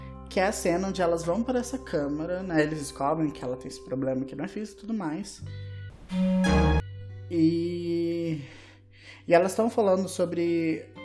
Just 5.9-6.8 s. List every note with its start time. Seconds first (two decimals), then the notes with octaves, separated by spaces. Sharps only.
6.10 F#3
6.44 D2 D#3 G#5